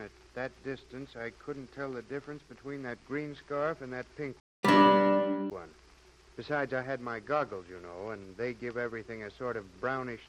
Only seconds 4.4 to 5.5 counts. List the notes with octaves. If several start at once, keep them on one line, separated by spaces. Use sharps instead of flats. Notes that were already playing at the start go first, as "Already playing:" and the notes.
G3 D4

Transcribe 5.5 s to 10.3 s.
one. Besides, I had my goggles, you know, and they give everything a sort of brownish